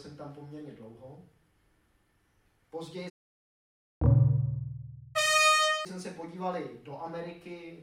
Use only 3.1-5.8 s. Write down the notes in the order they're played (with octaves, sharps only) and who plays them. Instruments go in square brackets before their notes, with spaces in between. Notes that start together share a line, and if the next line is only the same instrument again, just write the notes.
[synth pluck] D#2 A#2 C#3
[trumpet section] D#5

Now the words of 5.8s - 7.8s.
jsem se podíval do Ameriky,